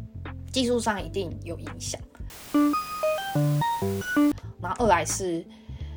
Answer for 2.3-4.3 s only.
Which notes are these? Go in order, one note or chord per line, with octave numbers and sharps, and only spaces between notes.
D4
D#6
D#6
D#5
G5
D3
A#5
G2
F#6
D4